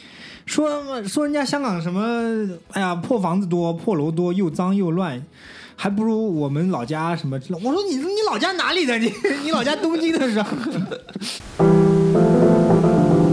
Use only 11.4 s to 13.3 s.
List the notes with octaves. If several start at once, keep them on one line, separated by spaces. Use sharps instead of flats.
E3 G3
F3 A3
B3
F3 A3
E3 G3
F3 A3
D3 F3
E3 G3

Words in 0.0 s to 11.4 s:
说说人家香港什么，哎呀破房子多、破楼多，又脏又乱，还不如我们老家什么。我说你你老家哪里的？你你老家东京的是吧？